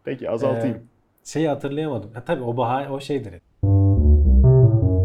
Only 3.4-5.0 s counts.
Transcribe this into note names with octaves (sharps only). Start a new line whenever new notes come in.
G2
D2
C2
C3
A2
F#2